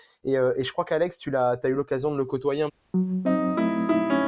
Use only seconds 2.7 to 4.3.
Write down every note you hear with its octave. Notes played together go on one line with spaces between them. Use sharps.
F#3
C4 D#4
A3 E4
D#4 E4
C#4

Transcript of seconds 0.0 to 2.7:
et, euh, et je crois qu'Alex, tu l'as, as eu l'occasion de le côtoyer un